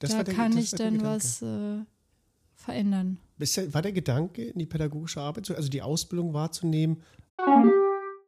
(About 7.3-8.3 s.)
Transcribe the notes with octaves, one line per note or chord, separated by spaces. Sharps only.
F#4
C#4
A#3
G4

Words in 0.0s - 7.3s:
Das da der, kann das ich dann was äh, verändern. War der Gedanke, in die pädagogische Arbeit, zu, also die Ausbildung wahrzunehmen,